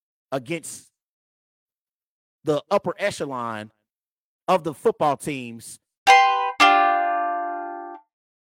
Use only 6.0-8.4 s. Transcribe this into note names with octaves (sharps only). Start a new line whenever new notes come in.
G4 B4 C6
D4 F4 G4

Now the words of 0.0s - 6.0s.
against the upper echelon of the football teams